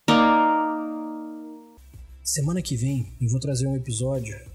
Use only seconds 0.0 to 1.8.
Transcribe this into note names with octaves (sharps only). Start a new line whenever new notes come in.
A#3 D#4 A#4 D5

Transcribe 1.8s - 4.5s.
Semana que vem eu vou trazer um episódio